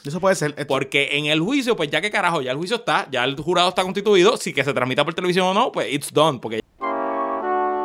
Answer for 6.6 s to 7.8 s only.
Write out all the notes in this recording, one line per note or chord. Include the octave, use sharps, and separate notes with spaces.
A#3 C#4 E4 G4 C6
C#6
A3 D4 F#4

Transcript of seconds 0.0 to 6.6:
Eso puede ser. Esto- Porque en el juicio, pues ya que carajo, ya el juicio está, ya el jurado está constituido, si que se transmita por televisión o no, pues it's done, porque